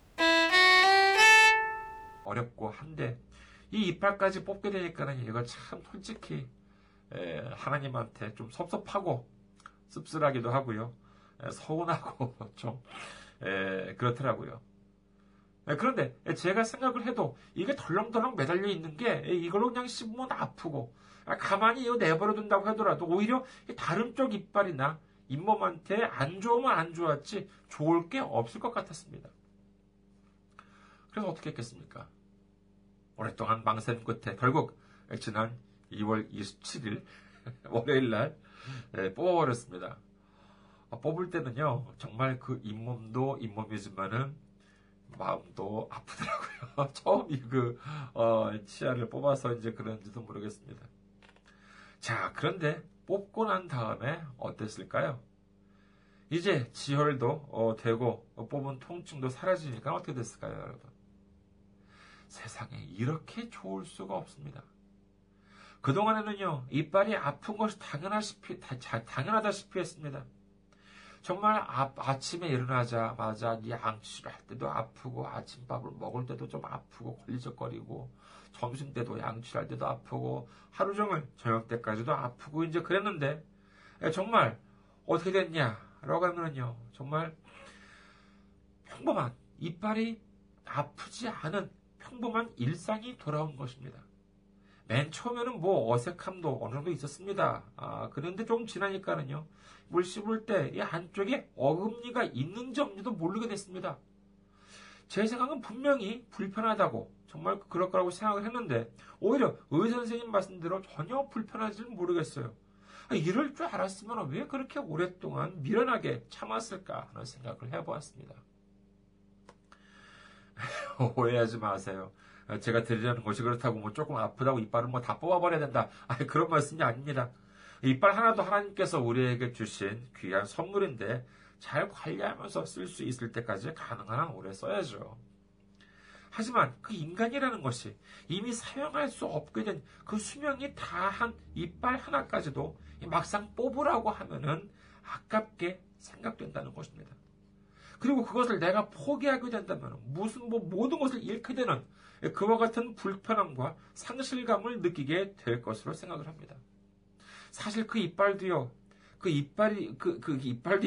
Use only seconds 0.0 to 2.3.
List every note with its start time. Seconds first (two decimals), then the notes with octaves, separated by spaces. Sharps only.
0.18 E4
0.51 F#4
0.83 G4
1.16 A4